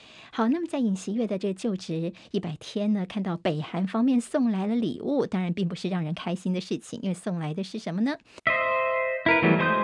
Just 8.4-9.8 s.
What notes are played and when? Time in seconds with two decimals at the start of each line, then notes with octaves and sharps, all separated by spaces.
8.47 C5 D#5 E5
9.26 E4 A#4 B4
9.42 E3 F#3 G3 A3 B3
9.59 G#3 C5 C6 D#6 G6